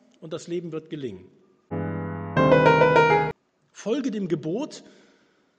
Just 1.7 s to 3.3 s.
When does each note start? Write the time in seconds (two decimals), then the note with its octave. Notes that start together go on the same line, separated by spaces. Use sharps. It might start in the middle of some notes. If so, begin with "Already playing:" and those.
Already playing: G2 E3 G#3 B3
2.36 D2 C3 D#3 G3 C5
2.52 B4
2.66 A#4
2.81 B4
2.96 A#4
3.10 G#4